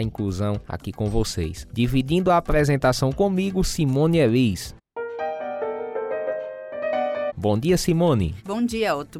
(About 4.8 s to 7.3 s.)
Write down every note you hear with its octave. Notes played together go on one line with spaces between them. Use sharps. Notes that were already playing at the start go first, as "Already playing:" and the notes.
A#4
D#5 G5
D5 F#5
A4
A#4
A4 C5
C5 D#5
C5 D#5
D5
D#5
D5 F#5
D5